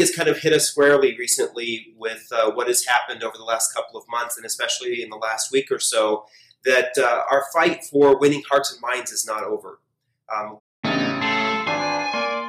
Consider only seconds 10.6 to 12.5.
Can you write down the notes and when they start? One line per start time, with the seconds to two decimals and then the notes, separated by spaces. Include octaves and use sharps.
10.85 A1 C#3 A3 B3 D4 D#4 A6
11.21 A3 A4 C6
11.67 G#1 D4 B4 C5 G#5 C6
12.14 A#3 D5 C6